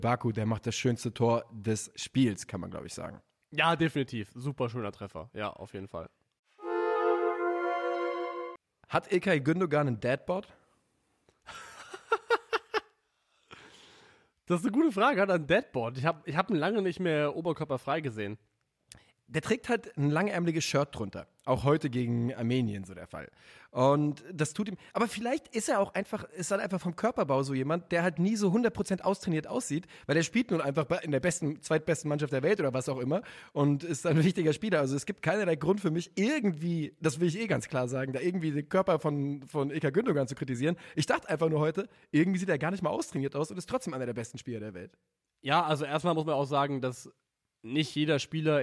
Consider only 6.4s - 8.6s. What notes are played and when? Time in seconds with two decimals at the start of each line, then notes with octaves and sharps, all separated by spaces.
6.62 F4 G#4 A4 B4
7.50 C#5 C6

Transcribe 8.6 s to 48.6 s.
Hat Ilkay Gündogan einen Deadbot? Das ist eine gute Frage. Hat er ein Deadboard? Ich habe ich hab ihn lange nicht mehr oberkörperfrei gesehen. Der trägt halt ein langärmeliges Shirt drunter. Auch heute gegen Armenien so der Fall. Und das tut ihm, aber vielleicht ist er auch einfach, ist halt einfach vom Körperbau so jemand, der halt nie so 100% austrainiert aussieht, weil der spielt nun einfach in der besten, zweitbesten Mannschaft der Welt oder was auch immer und ist ein wichtiger Spieler. Also es gibt keinerlei Grund für mich irgendwie, das will ich eh ganz klar sagen, da irgendwie den Körper von, von Ilka Gündogan zu kritisieren. Ich dachte einfach nur heute, irgendwie sieht er gar nicht mal austrainiert aus und ist trotzdem einer der besten Spieler der Welt. Ja, also erstmal muss man auch sagen, dass nicht jeder Spieler